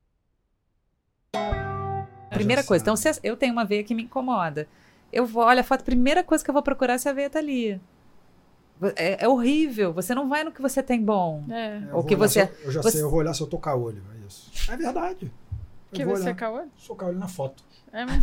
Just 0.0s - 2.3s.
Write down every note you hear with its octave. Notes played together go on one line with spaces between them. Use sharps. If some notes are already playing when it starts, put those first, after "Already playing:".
B2 G#3 E5 F#5
G2 C#3 G4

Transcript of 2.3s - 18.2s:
Primeira coisa. Então, se eu tenho uma veia que me incomoda, eu vou, olha a foto, primeira coisa que eu vou procurar é se a veia tá ali. É, é horrível. Você não vai no que você tem bom. É. É, eu o vou que você- eu, eu já você- sei, eu vou olhar se eu tô caolho. É isso. É verdade. Eu Que vou você olhar. caô? Sou caolho na foto. É mesmo?